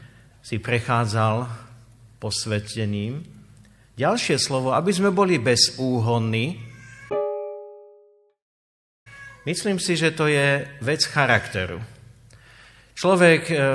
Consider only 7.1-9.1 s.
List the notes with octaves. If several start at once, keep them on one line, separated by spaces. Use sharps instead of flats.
G#4 D5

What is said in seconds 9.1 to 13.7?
Myslím si, že to je vec charakteru. Človek e,